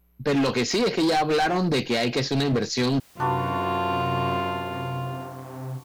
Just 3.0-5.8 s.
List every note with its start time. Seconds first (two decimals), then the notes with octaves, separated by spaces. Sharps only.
3.20 F#2 C3 D4 F4 F#4 B4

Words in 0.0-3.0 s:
pero lo que sí es que ya hablaron de que hay que hacer una inversión